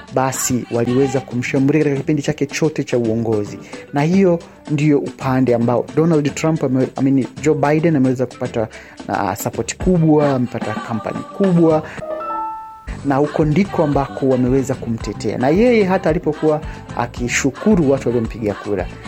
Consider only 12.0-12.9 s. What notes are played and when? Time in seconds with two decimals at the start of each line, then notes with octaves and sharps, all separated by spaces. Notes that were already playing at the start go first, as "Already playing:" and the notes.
12.01 D#5
12.10 D5
12.20 E6
12.30 A5